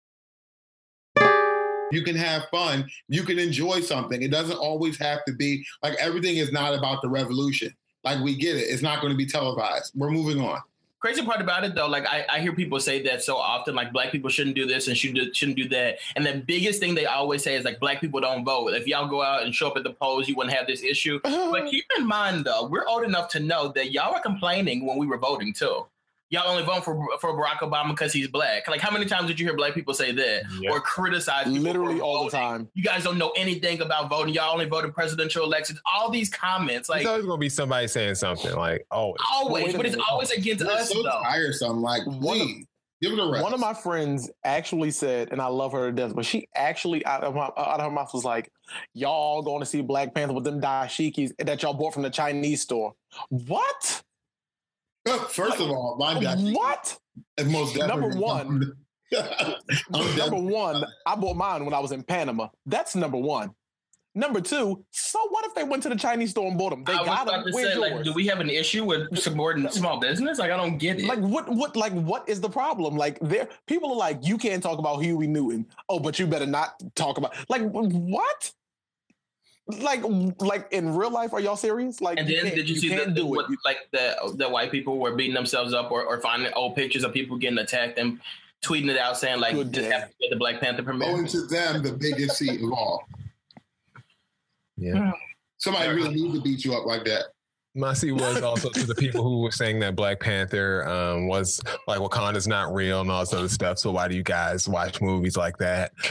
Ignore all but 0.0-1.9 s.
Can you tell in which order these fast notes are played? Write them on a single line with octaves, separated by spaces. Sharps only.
D5 G#4 G4